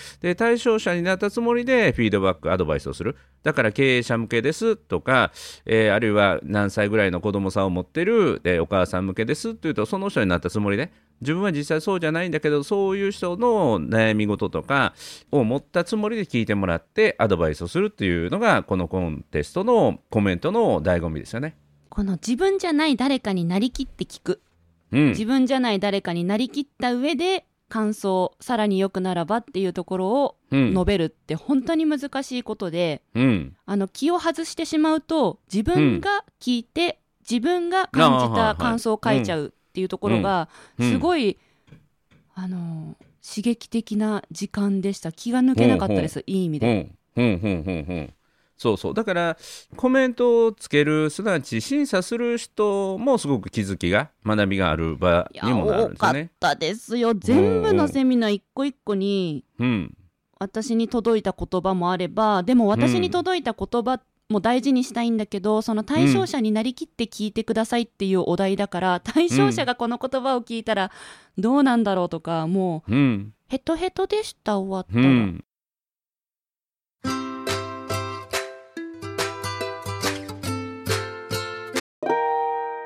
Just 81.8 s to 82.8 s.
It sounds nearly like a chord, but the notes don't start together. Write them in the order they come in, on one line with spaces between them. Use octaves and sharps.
D#5 G5 A#4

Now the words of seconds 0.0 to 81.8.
で対象者になったつもりでフィードバックアドバイスをするだから経営者向けですとか、えーあるいは何歳ぐらいの子供さんを持ってるでお母さん向けですっていうとその人になったつもりで自分は実際そうじゃないんだけどそういう人の悩み事とかを持ったつもりで聞いてもらってアドバイスをするっていうのがこのコンテストのコメントの醍醐味ですよね。この自分じゃない誰かになりきって聞く。うん、自分じゃない誰かになりきった上で、感想、さらに良くならばっていうところをうん。述べるって本当に難しいことで、うん、あの気を外してしまうと自分が聞いて、自分が感じた感想を書いちゃうっていうところがうんうん。すごい、あの刺激的な時間でした。気が抜けなかったです、いい意味で、そうそう。だから、コメントをつける、すなわち審査する人もすごく気づきが、学びがある場にもなるん多かっですよね。たですよ全部のセミナー一個一個にうん。私に届いた言葉もあればでも私に届いた言葉も大事にしたいんだけど、その対象者になりきって聞いてくださいっていうお題だから、対象者がこの言葉を聞いたらどうなんだろうとかもううん。ヘトヘトでした終わったら、